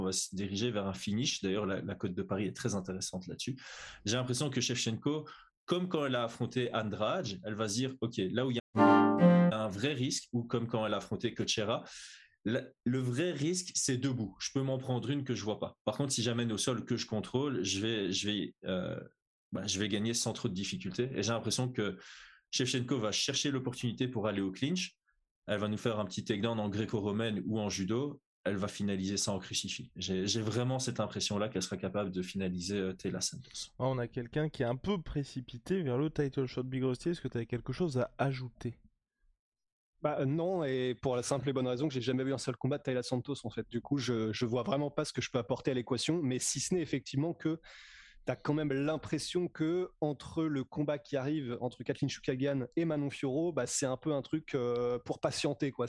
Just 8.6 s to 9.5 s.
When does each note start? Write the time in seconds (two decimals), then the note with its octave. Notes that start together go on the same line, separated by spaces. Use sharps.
8.75 A2 G3 D4 F4
9.18 F3 C4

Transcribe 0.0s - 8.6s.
va se diriger vers un finish. D'ailleurs la, la Côte de Paris est très intéressante là-dessus. J'ai l'impression que Shevchenko comme quand elle a affronté Andrade, elle va se dire, OK, là où il y